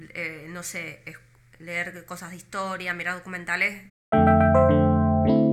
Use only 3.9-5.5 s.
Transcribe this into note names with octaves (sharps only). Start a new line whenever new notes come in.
F2 D3 A3 E5 G5
E5 G5
E5 G5
C5 E5
F2 D3 A3
D3 A3 C4 E4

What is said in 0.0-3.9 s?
no sé, leer cosas de historia, mirar documentales,